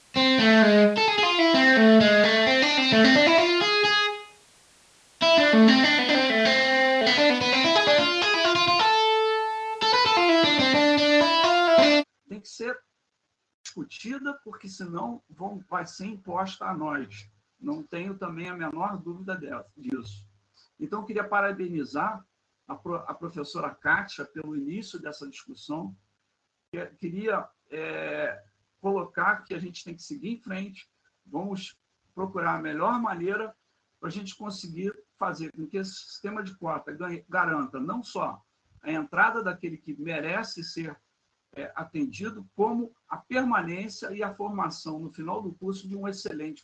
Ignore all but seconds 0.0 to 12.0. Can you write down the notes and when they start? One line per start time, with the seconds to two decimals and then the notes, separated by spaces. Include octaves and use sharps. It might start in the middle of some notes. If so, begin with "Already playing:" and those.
0.16 C4
0.39 A3
0.62 G#3
0.98 A4
1.09 G#4
1.19 G#4
1.23 F4
1.39 E4
1.55 C4
1.77 A3
2.01 G#3
2.23 A3
2.47 C4
2.62 D4
2.77 C4
2.92 A3
3.04 C4
3.16 D4
3.27 E4
3.38 F4
3.61 G#4
3.84 G#4
5.22 E4
5.38 D4
5.53 A3
5.68 C4
5.84 D4
5.99 B3
6.09 D4
6.14 C4
6.30 A3
6.45 C4
7.01 A3
7.07 B3
7.18 D4
7.30 B3
7.41 B3
7.53 C4
7.65 E4
7.76 G#4
7.87 D4
7.99 F4
8.22 G#4
8.34 E4
8.45 F4
8.56 F4
8.68 F4
8.79 A4
9.83 A4
9.94 B4
10.06 A4
10.17 F4
10.29 E4
10.44 D4
10.59 C4
10.75 D4
10.98 D4
11.21 E4
11.44 F4
11.68 E4
11.78 C4
11.82 D4